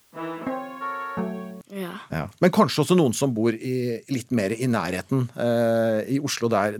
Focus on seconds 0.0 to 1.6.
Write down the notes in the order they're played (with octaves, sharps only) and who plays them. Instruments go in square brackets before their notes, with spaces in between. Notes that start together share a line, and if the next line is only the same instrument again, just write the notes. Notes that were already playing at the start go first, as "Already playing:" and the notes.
[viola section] D#3 E3
[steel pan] C4 [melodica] F4 [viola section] C#5
[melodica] F#4 A4 A#4
[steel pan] F#3 A3 [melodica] G5